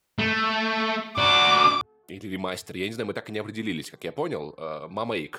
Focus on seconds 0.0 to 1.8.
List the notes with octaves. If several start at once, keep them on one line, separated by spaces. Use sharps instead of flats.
A3
D4 F#4 D6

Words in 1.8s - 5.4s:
или ремастер, я не знаю, мы так и не определились, как я понял, э, Mamake,